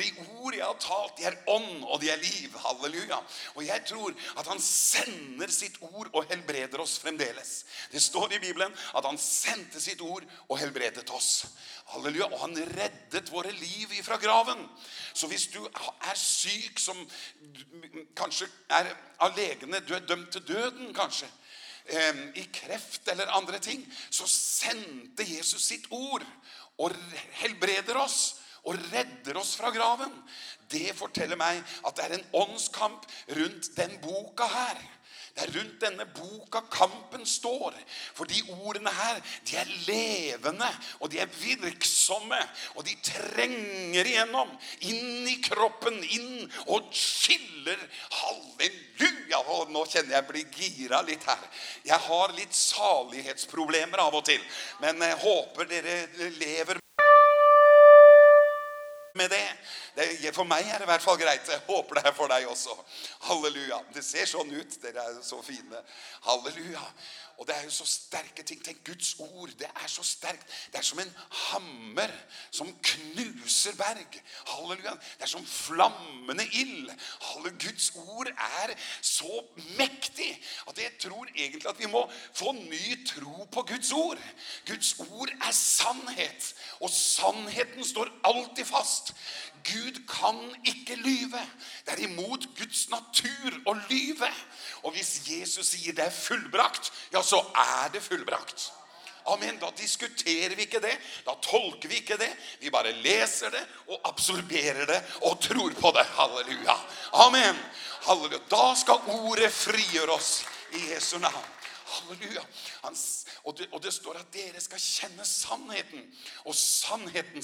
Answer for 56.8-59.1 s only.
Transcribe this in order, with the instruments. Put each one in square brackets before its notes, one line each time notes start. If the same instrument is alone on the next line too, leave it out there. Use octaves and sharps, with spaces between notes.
[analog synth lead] D5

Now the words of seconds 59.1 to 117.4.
med det. det for meg er det i hvert fall greit. Jeg håper det er for deg også. Halleluja. Det ser sånn ut. Dere er så fine. Halleluja. Og det er jo så sterke ting. Tenk Guds ord. Det er så sterkt. Det er som en hammer som knuser berg. Halleluja. Det er som flammende ild. Halleluja. Guds ord er så mektig at jeg tror egentlig at vi må få ny tro på Guds ord. Guds ord er sannhet. Og sannheten står alltid fast. Gud kan ikke lyve. Det er imot Guds natur å lyve. Og hvis Jesus sier det er fullbrakt, ja, så er det fullbrakt. Amen, da diskuterer vi ikke det. Da tolker vi ikke det. Vi bare leser det og absorberer det og tror på det. Halleluja. Amen. Halleluja. Da skal ordet frigjøre oss i Jesu navn. Halleluja. Han, og, det, og det står at dere skal kjenne sannheten, og sannheten